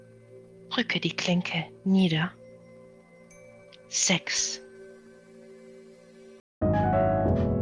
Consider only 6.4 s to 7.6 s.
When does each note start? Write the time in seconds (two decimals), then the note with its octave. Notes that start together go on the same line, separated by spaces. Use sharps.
6.61 G#1 F#2 D#3 D#5
6.73 G#5
6.83 F#5
6.93 C#5 E5
7.24 F#1 E2 B2 G#3 B3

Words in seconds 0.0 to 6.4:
Rücke die Klinke nieder. Sechs.